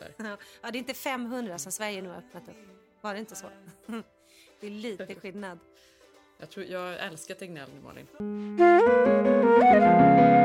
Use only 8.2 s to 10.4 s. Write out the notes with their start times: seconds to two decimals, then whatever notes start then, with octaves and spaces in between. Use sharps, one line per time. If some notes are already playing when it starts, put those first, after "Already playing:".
Already playing: G#3
8.58 F4
8.80 A#4
8.86 A#3 B4
9.05 G#3 C#5
9.24 B3 C#5
9.43 A#3 A#4
9.56 B3
9.61 F#5
9.71 G#3 D#5
9.80 F3 F5
9.99 C#3
10.18 B3